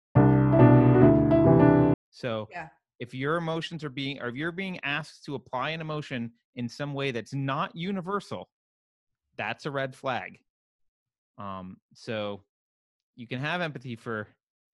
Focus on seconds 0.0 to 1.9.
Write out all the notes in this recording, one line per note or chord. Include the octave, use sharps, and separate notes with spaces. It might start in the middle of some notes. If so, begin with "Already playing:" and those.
C2 D4
E4
B2 D4
F#4
D2 E4
E4
C3 E3
D4